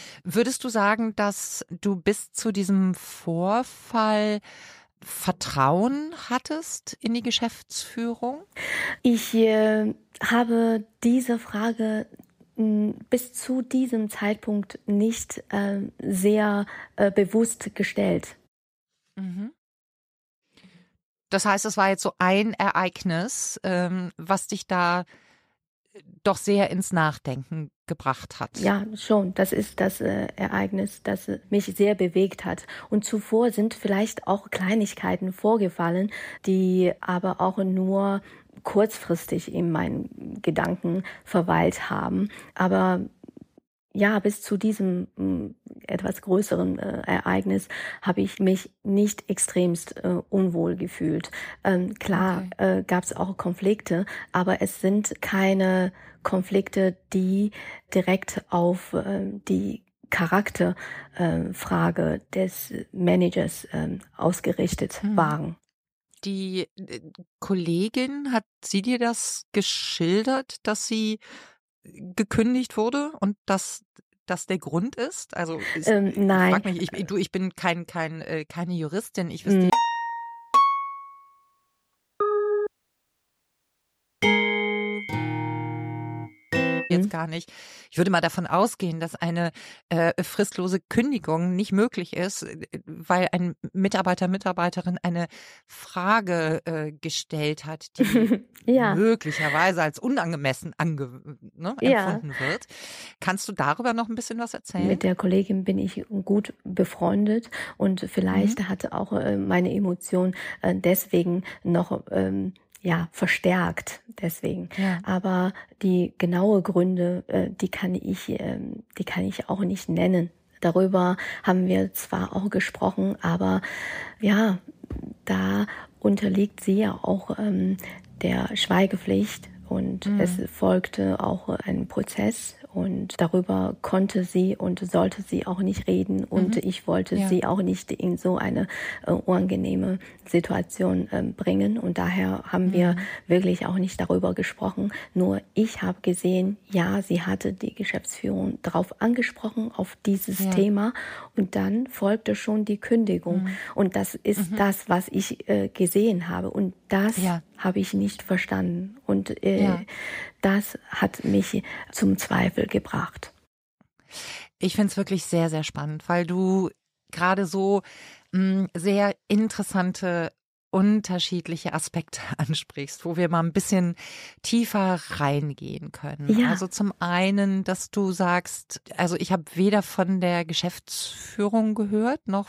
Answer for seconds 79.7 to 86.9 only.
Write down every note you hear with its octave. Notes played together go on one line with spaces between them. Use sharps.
A#5
C#6
G#4
G#3 G#4 A#4 C7 C#7 G7
A#2 D#3
E3 C4 A#6 E7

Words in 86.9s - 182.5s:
jetzt gar nicht. Ich würde mal davon ausgehen, dass eine äh, fristlose Kündigung nicht möglich ist, weil ein Mitarbeiter, Mitarbeiterin eine Frage äh, gestellt hat, die ja. möglicherweise als unangemessen ange, ne, empfunden ja. wird. Kannst du darüber noch ein bisschen was erzählen? Mit der Kollegin bin ich gut befreundet und vielleicht mhm. hatte auch äh, meine Emotion äh, deswegen noch ähm, ja verstärkt deswegen. Ja. Aber die genaue Gründe, äh, die kann ich, äh, die kann ich auch nicht nennen. Darüber haben wir zwar auch gesprochen, aber ja, da unterliegt sie ja auch ähm, der Schweigepflicht und mhm. es folgte auch ein Prozess und darüber konnte sie und sollte sie auch nicht reden und mhm. ich wollte ja. sie auch nicht in so eine äh, unangenehme Situation äh, bringen und daher haben mhm. wir wirklich auch nicht darüber gesprochen. Nur ich habe gesehen, ja, sie hatte die Geschäftsführung darauf angesprochen auf dieses ja. Thema und dann folgte schon die Kündigung mhm. und das ist mhm. das, was ich äh, gesehen habe und das ja. habe ich nicht verstanden und äh, das hat mich zum Zweifel gebracht. Ich finde es wirklich sehr, sehr spannend, weil du gerade so mh, mm, sehr interessante unterschiedliche Aspekte ansprichst, wo wir mal ein bisschen tiefer reingehen können. Ja. Also zum einen, dass du sagst, also ich habe weder von der Geschäftsführung gehört noch